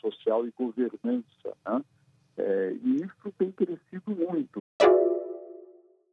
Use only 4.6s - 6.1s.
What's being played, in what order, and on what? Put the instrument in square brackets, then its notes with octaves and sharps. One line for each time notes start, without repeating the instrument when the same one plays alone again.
[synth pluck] F4 F#4 G#4 B4 D5 E5